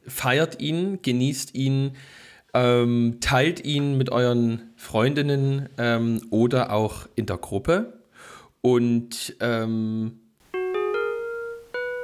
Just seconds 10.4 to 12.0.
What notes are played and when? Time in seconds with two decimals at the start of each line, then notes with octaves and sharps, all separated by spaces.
10.54 F#4
10.74 G#4
10.94 A#4
11.74 B4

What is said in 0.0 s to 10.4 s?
Feiert ihn, genießt ihn, ähm, teilt ihn mit euren Freundinnen ähm, oder auch in der Gruppe. Und ähm,